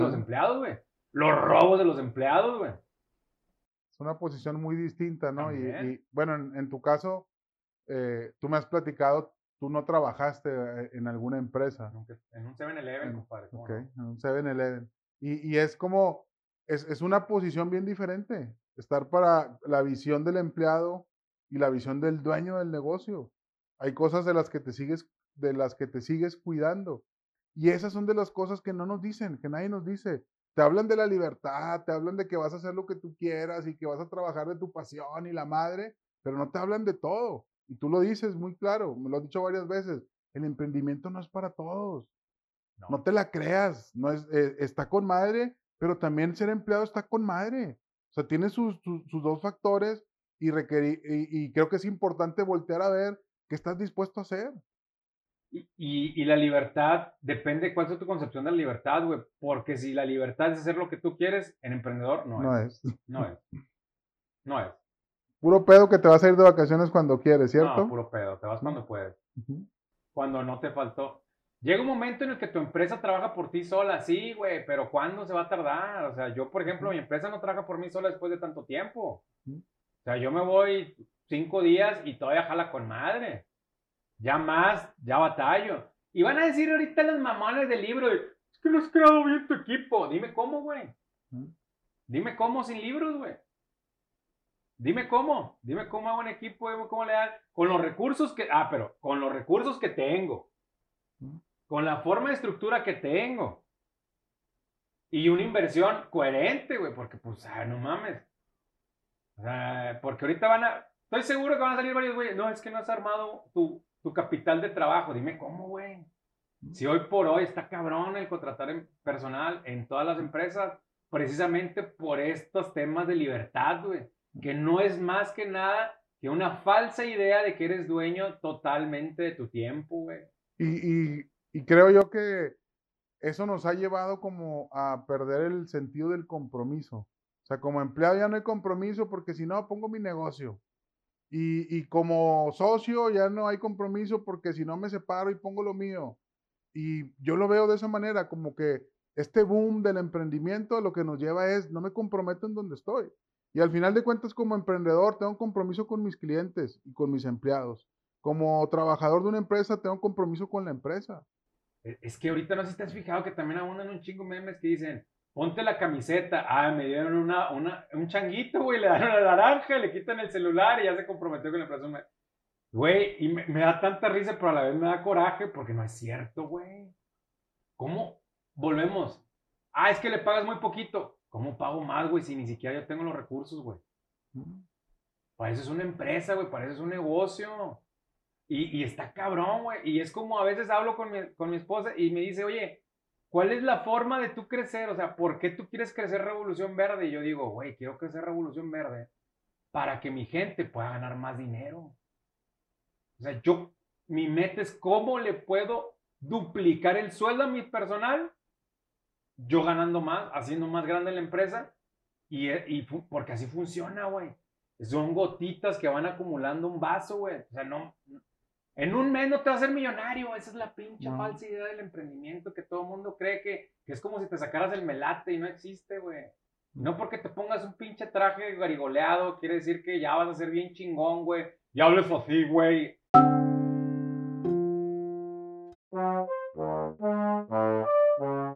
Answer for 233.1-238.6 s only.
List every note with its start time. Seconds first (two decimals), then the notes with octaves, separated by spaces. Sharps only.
233.14 D3 C4 F#5 E6
234.44 F3
235.94 F#3
236.26 C5
236.57 D#2
237.01 G#3
237.51 A2
237.84 D5
238.19 C#3